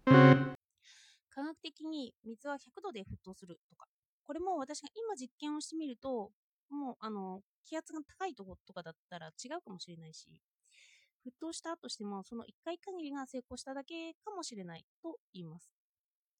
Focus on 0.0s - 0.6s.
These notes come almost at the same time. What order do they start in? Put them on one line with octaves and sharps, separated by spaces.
C4 C#3 F#4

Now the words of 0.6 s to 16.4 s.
科学的に水は100度で沸騰するとか、これも私が今実験をしてみると、もうあの気圧が高いところとかだったら違うかもしれないし、沸騰したとしてもその1回限りが成功しただけかもしれないと言います。